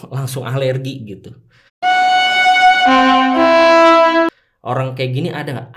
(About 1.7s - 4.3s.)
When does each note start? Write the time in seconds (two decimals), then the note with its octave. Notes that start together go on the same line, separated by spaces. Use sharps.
1.85 F#5
2.88 C4
3.36 E4